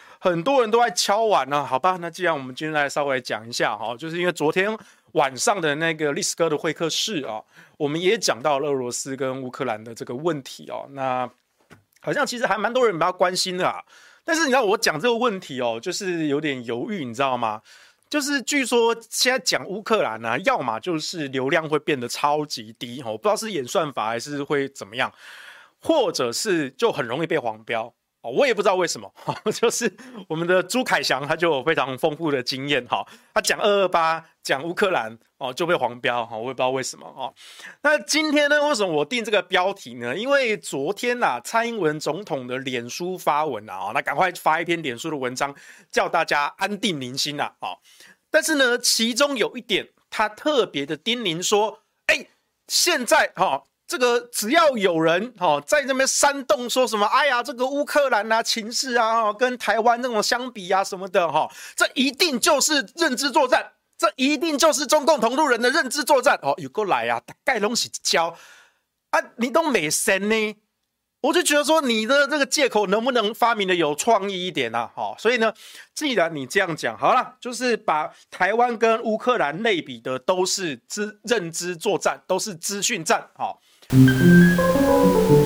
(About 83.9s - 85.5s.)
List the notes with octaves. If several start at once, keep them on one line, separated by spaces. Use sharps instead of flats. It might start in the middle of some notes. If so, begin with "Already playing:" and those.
C3
G6
F3
G#6
C5
C#4
B4
F#3
A4
D3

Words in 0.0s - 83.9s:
很多人都在敲碗呢，好吧，那既然我们今天来稍微讲一下哈，就是因为昨天。晚上的那个丽斯哥的会客室啊，我们也讲到了俄罗斯跟乌克兰的这个问题哦。那好像其实还蛮多人比较关心的啊。但是你知道我讲这个问题哦，就是有点犹豫，你知道吗？就是据说现在讲乌克兰呢，要么就是流量会变得超级低，我不知道是演算法还是会怎么样，或者是就很容易被黄标。我也不知道为什么，就是我们的朱凯翔他就有非常丰富的经验哈，他讲二二八讲乌克兰哦就被黄标哈，我也不知道为什么哦。那今天呢，为什么我定这个标题呢？因为昨天呐，蔡英文总统的脸书发文啊，那赶快发一篇脸书的文章，叫大家安定民心呐啊。但是呢，其中有一点，他特别的叮咛说，哎，现在哈。这个只要有人哈在那边煽动说什么，哎呀，这个乌克兰啊情势啊，跟台湾那种相比啊什么的哈，这一定就是认知作战，这一定就是中共同路人的认知作战哦，有过来啊，盖东西教啊，你都没神呢，我就觉得说你的这个借口能不能发明的有创意一点啊？好，所以呢，既然你这样讲，好了，就是把台湾跟乌克兰类比的都是知认知作战，都是资讯战，好。